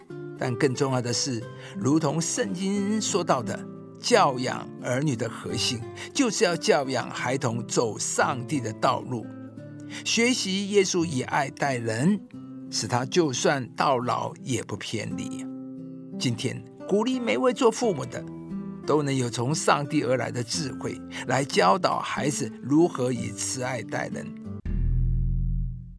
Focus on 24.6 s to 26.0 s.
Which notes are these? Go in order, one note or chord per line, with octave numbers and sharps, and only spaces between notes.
E1 F3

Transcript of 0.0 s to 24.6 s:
但更重要的是，如同圣经说到的，教养儿女的核心就是要教养孩童走上帝的道路，学习耶稣以爱待人，使他就算到老也不偏离。今天鼓励每位做父母的。都能有从上帝而来的智慧来教导孩子如何以慈爱待人，